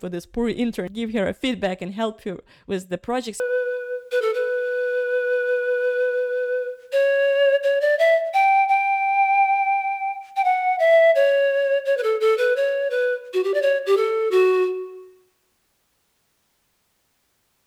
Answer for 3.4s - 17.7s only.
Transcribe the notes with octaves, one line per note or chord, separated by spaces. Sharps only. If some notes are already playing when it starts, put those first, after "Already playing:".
Already playing: B4
B4
A4
B4
C#5
C#5
D5
E5
G5
G5
G5
F#5
E5
C#5
C#5
B4
A4
A4
B4
C#5
B4
F#4
G4
D5
C#5
G4
A4
F#4